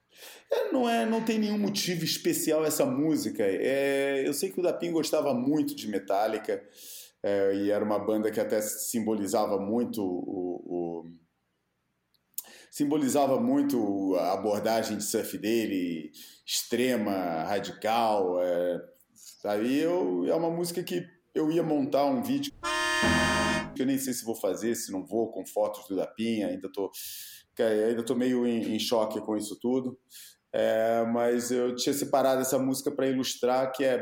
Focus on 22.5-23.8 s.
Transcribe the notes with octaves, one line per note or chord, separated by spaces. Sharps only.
D#4 F4
G#1 E2